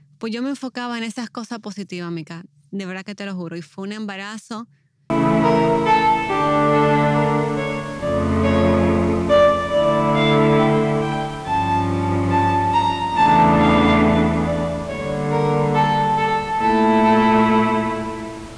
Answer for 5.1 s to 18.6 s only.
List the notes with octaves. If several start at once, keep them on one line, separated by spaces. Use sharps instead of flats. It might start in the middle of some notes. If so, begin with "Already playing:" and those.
Already playing: C#3 E3 A3 E4
A#4
A4
D3 A3 D4 G4
A4
A#4
C#5
F2 C#3 F3 A3 D5
C#5
D5
D3 A3 E4 D5
F5
G5
G5
G2 F3 C#4 A5
A5
A#5
E2 C#3 E3 A3 D4 A5
F5
D5
D3 G3 A#3 C#5
A#4
A4
A4
A#2 A3 E4 A4
A4